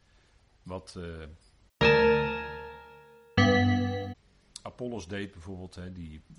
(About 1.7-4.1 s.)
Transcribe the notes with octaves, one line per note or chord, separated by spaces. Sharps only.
D2 A#4 G#5 A5
G2 B3 B6